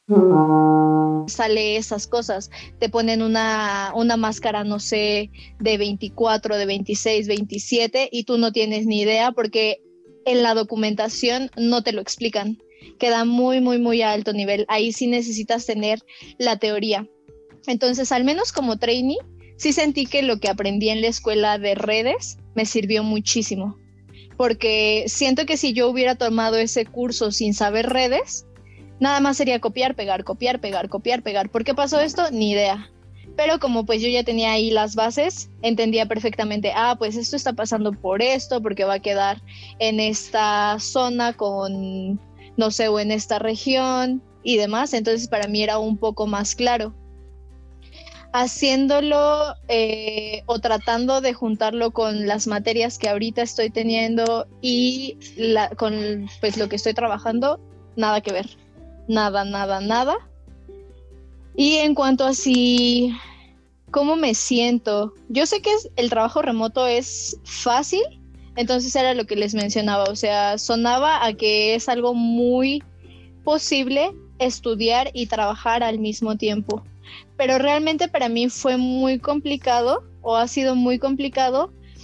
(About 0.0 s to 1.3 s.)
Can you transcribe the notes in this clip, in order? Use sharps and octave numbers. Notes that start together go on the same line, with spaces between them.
G#3
F#3
D#3
D#3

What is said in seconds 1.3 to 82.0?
sale esas cosas. Te ponen una, una máscara, no sé, de 24, de 26, 27 y tú no tienes ni idea porque en la documentación no te lo explican. Queda muy, muy, muy alto nivel. Ahí sí necesitas tener la teoría. Entonces, al menos como trainee, sí sentí que lo que aprendí en la escuela de redes me sirvió muchísimo. Porque siento que si yo hubiera tomado ese curso sin saber redes, nada más sería copiar, pegar, copiar, pegar, copiar, pegar. ¿Por qué pasó esto? Ni idea. Pero como pues yo ya tenía ahí las bases, entendía perfectamente, ah, pues esto está pasando por esto, porque va a quedar en esta zona con, no sé, o en esta región y demás. Entonces para mí era un poco más claro haciéndolo eh, o tratando de juntarlo con las materias que ahorita estoy teniendo y la, con pues lo que estoy trabajando, nada que ver. Nada, nada, nada. Y en cuanto a cómo me siento, yo sé que el trabajo remoto es fácil, entonces era lo que les mencionaba, o sea, sonaba a que es algo muy posible estudiar y trabajar al mismo tiempo pero realmente para mí fue muy complicado o ha sido muy complicado